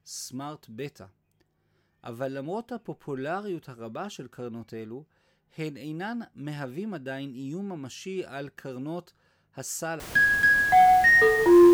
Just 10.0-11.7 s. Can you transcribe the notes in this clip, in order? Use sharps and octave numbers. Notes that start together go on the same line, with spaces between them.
G#6
G#6
F#5
A#6
A4
F4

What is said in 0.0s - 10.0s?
סמארט בטא. אבל למרות הפופולריות הרבה של קרנות אלו, הן אינן מהווים עדיין איום ממשי על קרנות הסל